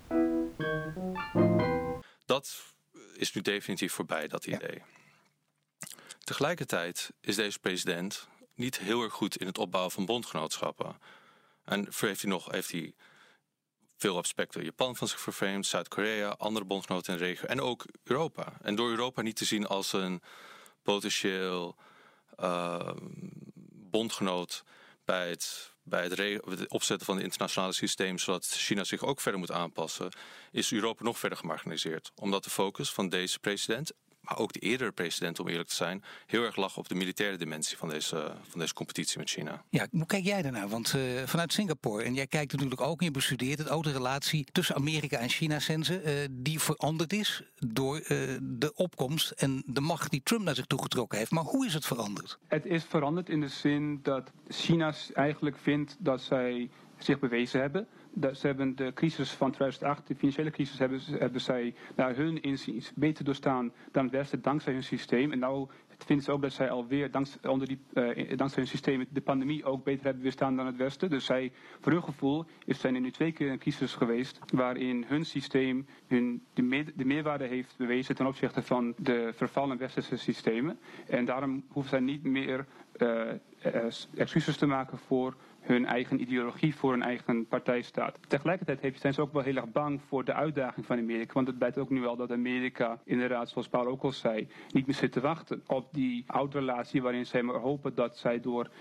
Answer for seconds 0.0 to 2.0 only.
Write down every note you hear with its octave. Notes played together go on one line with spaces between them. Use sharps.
B3 E4 B4
D#3 C#6 G6 G#6
F#3
A5 D6 F6
A2 F3 D4 D#4 D#5 C6
E2 C3 B4 G5 C6